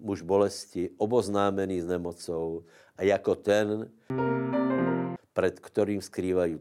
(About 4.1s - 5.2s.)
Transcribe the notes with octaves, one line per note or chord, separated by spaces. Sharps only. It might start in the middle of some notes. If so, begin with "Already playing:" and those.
Already playing: C3
A#4
A#3
C3 D5
C5
F3
A#4